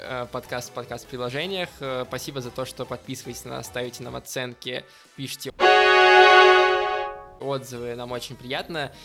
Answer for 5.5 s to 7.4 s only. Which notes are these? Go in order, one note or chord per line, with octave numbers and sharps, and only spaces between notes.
F#4 G#4 C#5 D#5 F#5 G#5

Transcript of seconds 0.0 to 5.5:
э, подкаст в подкаст-приложениях. Э, спасибо за то, что подписываетесь на нас, ставите нам оценки, пишите